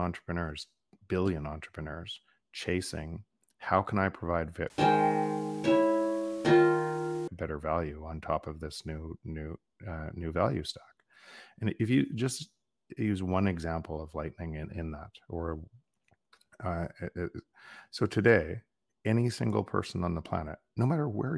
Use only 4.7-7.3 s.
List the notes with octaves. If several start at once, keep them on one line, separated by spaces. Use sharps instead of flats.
D#3 G#3 C5 G5
E4 C#5
D#3 D#4 F4